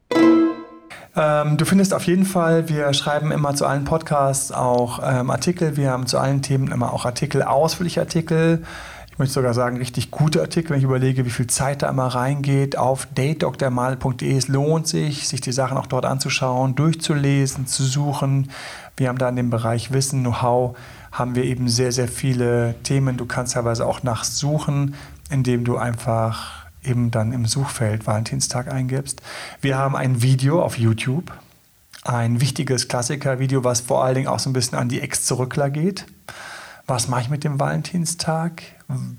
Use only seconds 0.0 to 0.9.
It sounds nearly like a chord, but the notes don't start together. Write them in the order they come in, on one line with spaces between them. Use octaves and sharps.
B4 E4 A#3 C5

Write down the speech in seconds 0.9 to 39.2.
ähm, du findest auf jeden Fall, wir schreiben immer zu allen Podcasts auch ähm, Artikel. Wir haben zu allen Themen immer auch Artikel, ausführliche Artikel ich möchte sogar sagen, richtig gute Artikel, wenn ich überlege, wie viel Zeit da immer reingeht. Auf datedoktermal.de. Es lohnt sich, sich die Sachen auch dort anzuschauen, durchzulesen, zu suchen. Wir haben da in dem Bereich Wissen, Know-how, haben wir eben sehr, sehr viele Themen. Du kannst teilweise auch nachsuchen, indem du einfach eben dann im Suchfeld Valentinstag eingibst. Wir haben ein Video auf YouTube, ein wichtiges Klassiker-Video, was vor allen Dingen auch so ein bisschen an die Ex-Zurückler geht. Was mache ich mit dem Valentinstag?